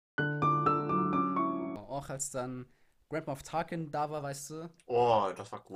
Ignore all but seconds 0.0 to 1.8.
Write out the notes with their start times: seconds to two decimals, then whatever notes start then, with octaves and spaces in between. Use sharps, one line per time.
0.18 D3 F#6
0.42 D3 D6
0.66 D3 E6
0.89 F#3 D6
1.13 C#4 D6
1.36 E4 C#6
1.61 E4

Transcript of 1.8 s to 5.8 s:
Auch als dann Grand Moff Tarkin da war, weißt du. Oh, das war cool.